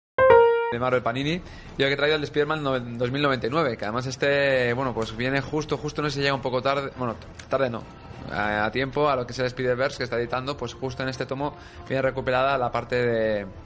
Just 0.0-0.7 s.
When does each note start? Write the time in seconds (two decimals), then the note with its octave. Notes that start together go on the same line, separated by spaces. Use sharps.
0.18 C5
0.30 A#4